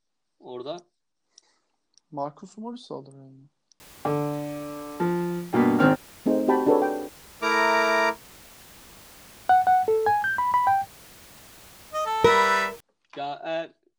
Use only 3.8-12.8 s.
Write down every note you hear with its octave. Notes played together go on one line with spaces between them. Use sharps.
D3
F3
G2 B2 A#3 B3
G#1 D#3 C4 F6
A3 C4 D#4 G#4 C5
C4 F#4 G4 G5 A5 B5
D4 F#4 G#4 A4 B4 C#5
G5
A3 E4 A#4 A#5 D6
F#5
F#5
A4
G#5
G6
B5
B5
G5
D#5
A4
G3 A#4 B4 E5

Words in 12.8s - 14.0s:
Ya eğer